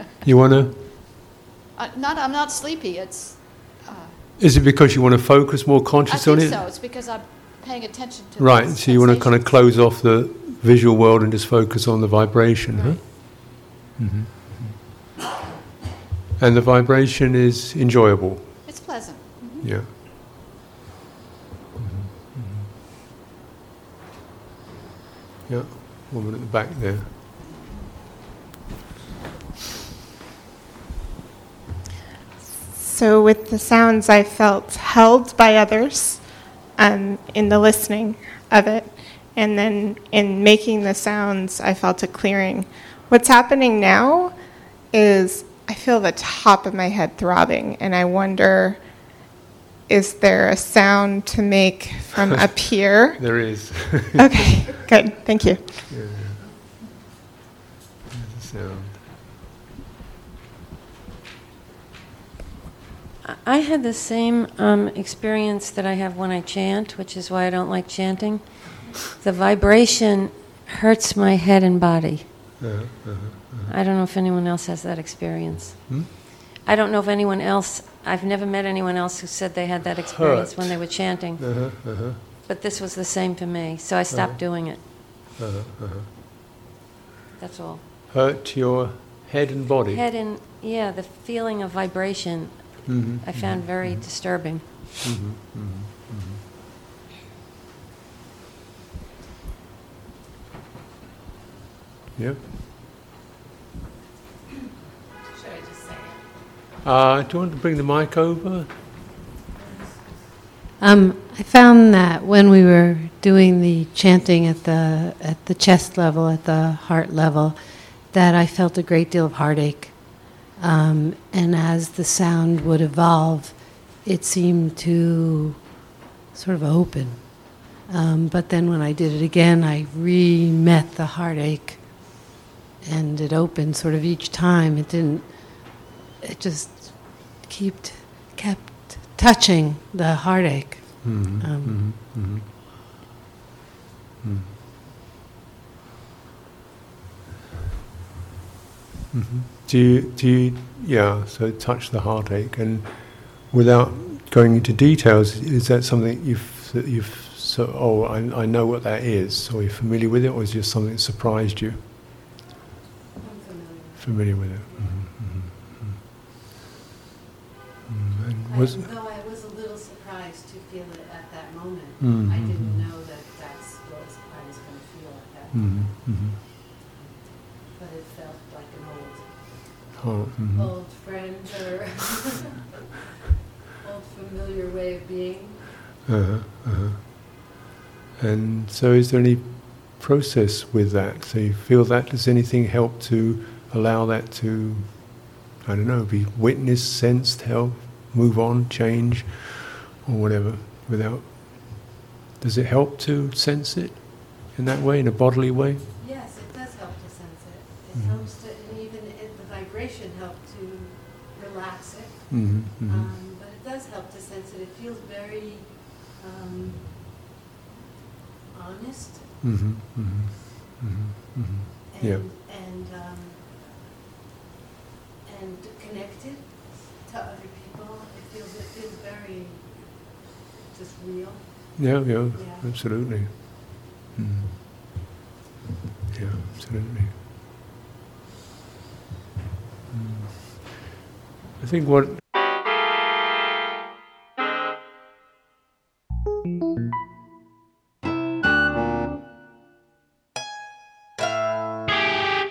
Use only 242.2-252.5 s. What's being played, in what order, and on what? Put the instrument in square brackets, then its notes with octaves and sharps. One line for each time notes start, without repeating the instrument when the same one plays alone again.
[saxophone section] G2 B3 C#4 F#4 G4 D#5
G3 A3 A#3 F4 G#4 A4
D3 G#3 C4
[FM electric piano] A#1
G#4
F3
E4
A#2
B5
[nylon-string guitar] C3 E4 E5
[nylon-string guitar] D2 C4 D4 [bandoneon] F#6
[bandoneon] A#2
[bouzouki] G#5
A2 E5 F5
[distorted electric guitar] G4 G#4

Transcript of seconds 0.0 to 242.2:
You want to? Uh, Not, I'm not sleepy, it's, uh, Is it because you want to focus more I conscious on think it? so, it's because I'm paying attention to the Right. So you want to kind of close off the visual world and just focus on the vibration, huh? Right. hmm And the vibration is enjoyable. It's pleasant. Mhm. Yeah. Yeah, woman at the back there. So, with the sounds, I felt held by others um, in the listening of it. And then in making the sounds, I felt a clearing What's happening now is I feel the top of my head throbbing, and I wonder is there a sound to make from up here? There is. Okay, good. Thank you. There's a sound. I had the same um, experience that I have when I chant, which is why I don't like chanting. The vibration hurts my head and body. Uh-huh, uh-huh. I don't know if anyone else has that experience. Hmm? I don't know if anyone else, I've never met anyone else who said they had that experience Hurt. when they were chanting, Uh-huh, uh-huh, but this was the same for me, so I stopped doing it. uh-huh, uh-huh. That's all. Hurt your head and body. Head and, yeah, the feeling of vibration Mhm, I found very disturbing. mhm, mhm, mhm. Yep. Should I just say it? Uh, do you want to bring the mic over? Um, I found that when we were doing the chanting at the at the chest level, at the heart level, that I felt a great deal of heartache. Um, and as the sound would evolve, it seemed to sort of open. Um, but then when I did it again, I re-met the heartache, and it opened sort of each time. It didn't. It just kept kept touching the heartache. Mhm, Um, mhm, mhm. Mhm. Do you, do you, yeah, so touch the heartache, and without going into details, is that something you've, that you've, so, oh, I, I know what that is, or you're familiar with it, or is it just something that surprised you? Familiar with it. Mhm, mhm, mhm. Mm, and was, though I was a little surprised to feel it at that moment, Mhm, I didn't know that that's what I was, going to feel at that Mhm, moment. Oh, mhm. old friend or old familiar way of being. Uh-huh, uh-huh. And so, is there any process with that? So, you feel that does anything help to allow that to, I don't know, be witnessed, sensed, help, move on, change, or whatever? Without, does it help to sense it in that way, in a bodily way? Yes, it does help to sense it. It Mhm. helps to, and even it, the vibration helped to relax it. Mm-hmm, mm-hmm. Um, but it does help to sense it. It feels very um, honest mm-hmm, mm-hmm, mm-hmm, mm-hmm. and Yeah. and um, and connected to other people. It feels it feels very just real. Yeah, yeah, Yeah. absolutely. Mm. Yeah, absolutely. I think what